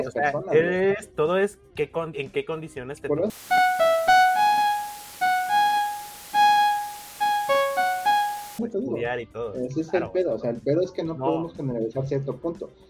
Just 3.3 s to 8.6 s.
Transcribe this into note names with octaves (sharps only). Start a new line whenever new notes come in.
F#5
E5
F#5
G#5
F#5
G#5
G#5
G#5
C#5
F#5
G#5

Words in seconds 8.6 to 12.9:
estudiar y todo. Ese es Claro. el pedo, o sea, el pedo es que no, No. podemos generalizar cierto punto.